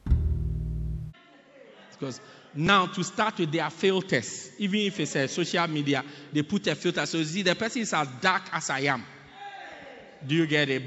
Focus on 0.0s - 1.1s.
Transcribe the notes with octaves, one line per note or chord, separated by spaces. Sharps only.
A#1 D#2